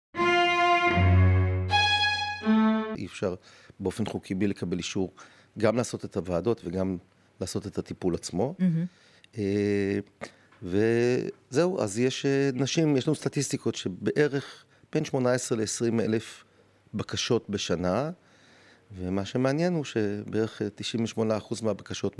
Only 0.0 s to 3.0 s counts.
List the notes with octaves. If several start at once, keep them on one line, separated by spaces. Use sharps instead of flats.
F4
F#2
G#5
A3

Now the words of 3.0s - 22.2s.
אי אפשר באופן חוקי בלי לקבל אישור גם לעשות את הוועדות וגם לעשות את הטיפול עצמו. Mm-hmm. וזהו, אז יש אה, נשים, יש לנו סטטיסטיקות שבערך בין 18 ל-20 אלף בקשות בשנה, ומה שמעניין הוא שבערך 98% מהבקשות